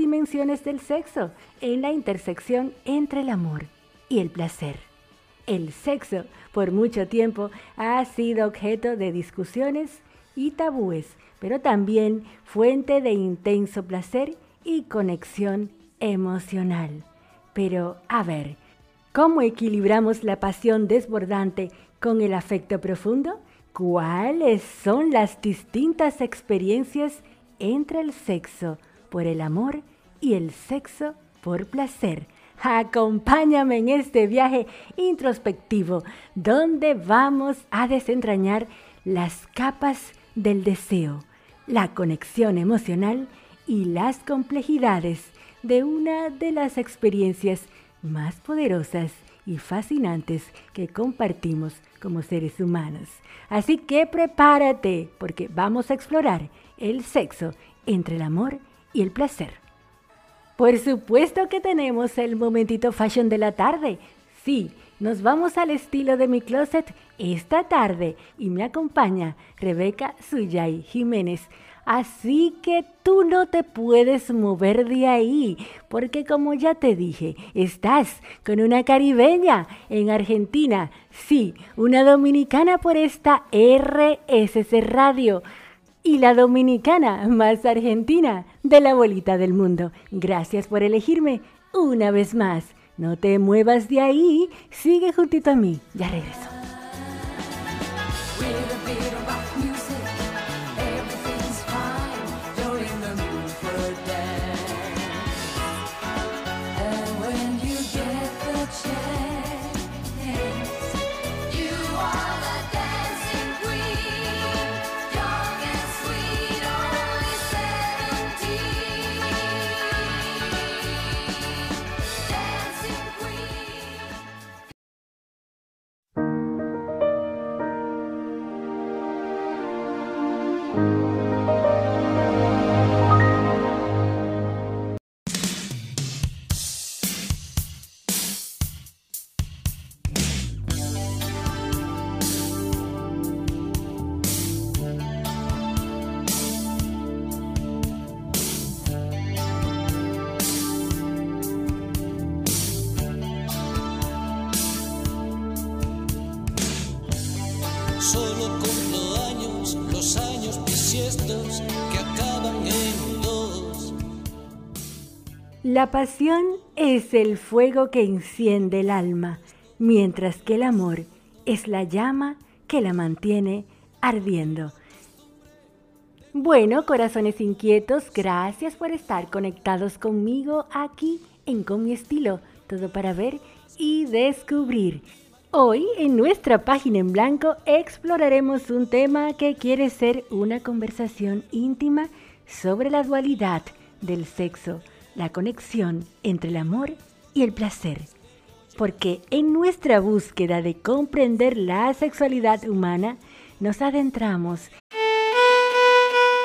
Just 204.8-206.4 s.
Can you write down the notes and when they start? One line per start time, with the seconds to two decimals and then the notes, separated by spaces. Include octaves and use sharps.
204.95 A4
205.34 B4
205.73 B4
206.13 B4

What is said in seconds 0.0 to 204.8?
dimensiones del sexo en la intersección entre el amor y el placer. El sexo por mucho tiempo ha sido objeto de discusiones y tabúes, pero también fuente de intenso placer y conexión emocional. Pero, a ver, ¿cómo equilibramos la pasión desbordante con el afecto profundo? ¿Cuáles son las distintas experiencias entre el sexo por el amor y el sexo por placer? Acompáñame en este viaje introspectivo donde vamos a desentrañar las capas del deseo, la conexión emocional y las complejidades de una de las experiencias más poderosas y fascinantes que compartimos como seres humanos. Así que prepárate porque vamos a explorar el sexo entre el amor y el placer. Por supuesto que tenemos el momentito fashion de la tarde. Sí, nos vamos al estilo de mi closet esta tarde y me acompaña Rebeca Suyay Jiménez. Así que tú no te puedes mover de ahí, porque como ya te dije, estás con una caribeña en Argentina. Sí, una dominicana por esta RSC Radio. Y la dominicana más argentina de la bolita del mundo. Gracias por elegirme una vez más. No te muevas de ahí, sigue juntito a mí, ya regreso. La pasión es el fuego que enciende el alma, mientras que el amor es la llama que la mantiene ardiendo. Bueno, corazones inquietos, gracias por estar conectados conmigo aquí en Con mi estilo, todo para ver y descubrir. Hoy en nuestra página en blanco exploraremos un tema que quiere ser una conversación íntima sobre la dualidad del sexo, la conexión entre el amor y el placer. Porque en nuestra búsqueda de comprender la sexualidad humana, nos adentramos